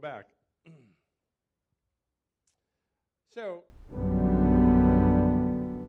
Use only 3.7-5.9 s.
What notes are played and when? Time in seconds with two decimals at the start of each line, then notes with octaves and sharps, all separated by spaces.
3.91 A#1 F#2 D3 G3 B3